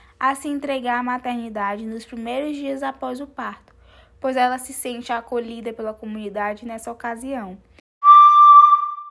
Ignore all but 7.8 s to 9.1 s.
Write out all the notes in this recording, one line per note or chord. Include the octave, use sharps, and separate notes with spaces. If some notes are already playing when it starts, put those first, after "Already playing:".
D6